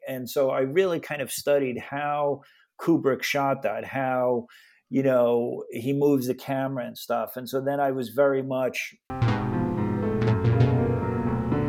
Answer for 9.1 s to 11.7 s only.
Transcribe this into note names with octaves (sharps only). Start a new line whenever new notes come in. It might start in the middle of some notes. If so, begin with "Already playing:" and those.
Already playing: C3
A#2
G#2 B2
F3
G#2
A3
A#2
F#2 A2
A#2
C#3
B2
A#3
F#3
D2
D3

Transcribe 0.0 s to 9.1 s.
And so i really kind of studied how kubrick shot that how you know he moves the camera and stuff. And so then i was very much